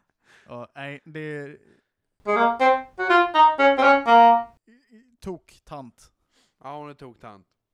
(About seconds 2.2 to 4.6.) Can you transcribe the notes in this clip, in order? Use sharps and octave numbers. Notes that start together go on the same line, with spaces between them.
G#3
A#3
C4
F#4
F4
D#4
C#4
C4
C#4
A#3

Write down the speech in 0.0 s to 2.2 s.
Ja, nej, det är